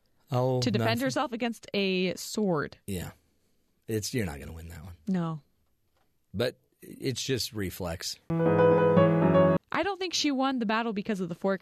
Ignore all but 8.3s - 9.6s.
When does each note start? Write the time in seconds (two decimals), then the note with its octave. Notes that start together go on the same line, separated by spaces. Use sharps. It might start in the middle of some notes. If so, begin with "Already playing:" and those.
Already playing: E3
8.39 B4
8.46 G#2
8.59 B4
8.71 G#2
8.78 B4
8.96 E3 C#5
9.22 F#2
9.34 C#5